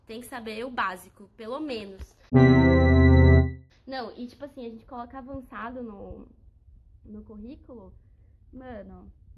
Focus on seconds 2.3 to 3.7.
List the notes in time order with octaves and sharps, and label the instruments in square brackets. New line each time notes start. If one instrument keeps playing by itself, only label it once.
[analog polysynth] E2 C3 B6